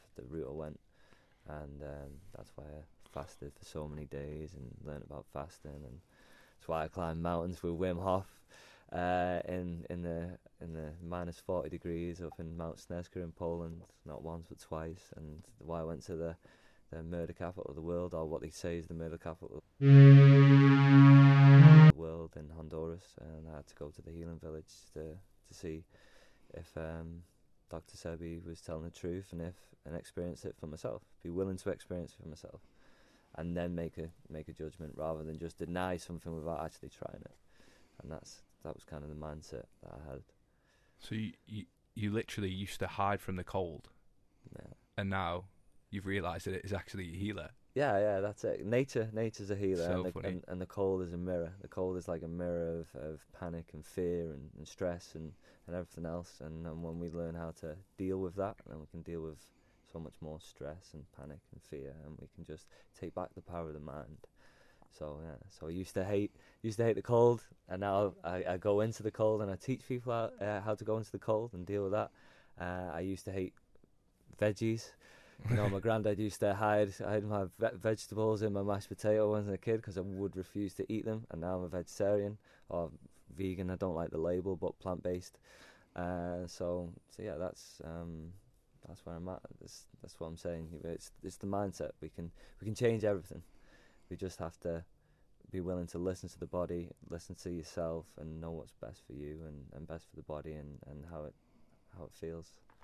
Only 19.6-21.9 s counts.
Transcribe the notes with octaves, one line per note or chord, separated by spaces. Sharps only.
C#3
D#3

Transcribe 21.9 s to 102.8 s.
the world in Honduras, and I had to go to the healing village to to see if um, Dr. Sebi was telling the truth and if and experience it for myself, be willing to experience it for myself, and then make a make a judgment rather than just deny something without actually trying it. And that's that was kind of the mindset that I had. So you, you you literally used to hide from the cold, Yeah. and now you've realised that it is actually a healer. Yeah, yeah, that's it. Nature, nature's a healer, So and, the, and and the cold is a mirror. The cold is like a mirror of, of panic and fear and, and stress and, and everything else. And, and when we learn how to deal with that, then we can deal with so much more stress and panic and fear, and we can just take back the power of the mind. So yeah, so I used to hate used to hate the cold, and now I, I go into the cold and I teach people how, uh, how to go into the cold and deal with that. Uh, I used to hate veggies. You know, my granddad used to hide hide my ve- vegetables in my mashed potato when I was a kid because I would refuse to eat them. And now I'm a vegetarian or vegan. I don't like the label, but plant based. Uh, so, so yeah, that's um, that's where I'm at. That's that's what I'm saying. It's it's the mindset. We can we can change everything. We just have to be willing to listen to the body, listen to yourself, and know what's best for you and, and best for the body and, and how it how it feels.